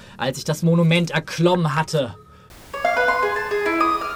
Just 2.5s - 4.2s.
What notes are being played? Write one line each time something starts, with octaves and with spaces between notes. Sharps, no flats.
C#5
F5
B4
C6
G#4
A5
G#4
E4
D#6
F6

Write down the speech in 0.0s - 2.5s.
als ich das Monument erklommen hatte